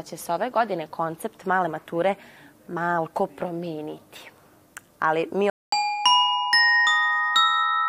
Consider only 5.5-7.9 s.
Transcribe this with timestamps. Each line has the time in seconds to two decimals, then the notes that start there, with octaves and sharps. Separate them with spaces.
5.72 G#5
6.06 B5
6.53 A#6
6.87 D#6
7.36 E6